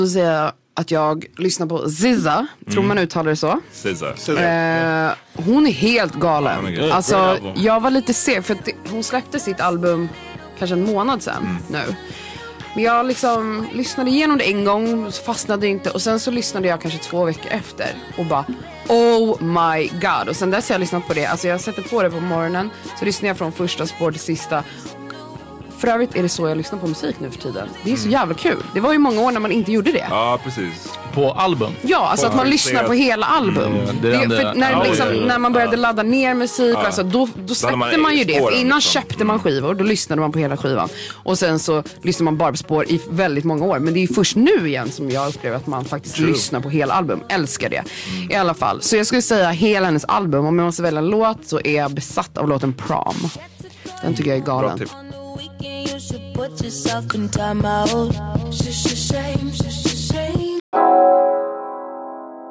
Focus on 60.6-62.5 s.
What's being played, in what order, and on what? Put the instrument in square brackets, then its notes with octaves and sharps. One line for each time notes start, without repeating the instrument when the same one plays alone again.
[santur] F#3 G#3 C4 E4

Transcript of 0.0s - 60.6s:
då säger jag att jag lyssnar på Zizza, tror Mm. man uttalar det så. Caesar. Eh, hon är helt galen. Hon är grym. Alltså, jag var lite seg för att det, hon släppte sitt album kanske en månad sedan Mm. nu. Men jag liksom lyssnade igenom det en gång, så fastnade inte och sen så lyssnade jag kanske två veckor efter och bara Oh my god. Och sen dess har jag lyssnat på det. Alltså jag sätter på det på morgonen, så lyssnar jag från första spår till sista. För övrigt är det så jag lyssnar på musik nu för tiden. Det är så jävla kul. Det var ju många år när man inte gjorde det. Ja, precis. På album? Ja, alltså att man lyssnar på hela album. Mm, det det är den för där- när, liksom, ja, ja. när man började ladda ner musik, Ja. alltså, då, då släppte man man, ju det. spåren, För innan liksom. köpte man skivor, då lyssnade man på hela skivan. Och sen så lyssnar man bara på spår i väldigt många år. Men det är ju först nu igen som jag upplever att man faktiskt True. lyssnar på hela album. Älskar det. I alla fall. Så jag skulle säga hela hennes album. Om jag måste välja en låt så är jag besatt av låten Prom. Den tycker jag är galen. You should put yourself in time out. Sh- sh- shame, sh- sh- shame